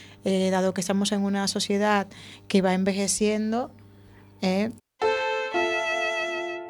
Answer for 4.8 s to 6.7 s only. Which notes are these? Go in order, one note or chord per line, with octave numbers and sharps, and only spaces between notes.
A4 C5
F4 E5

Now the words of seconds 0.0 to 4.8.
eh, dado que estamos en una sociedad que va envejeciendo, ¿eh?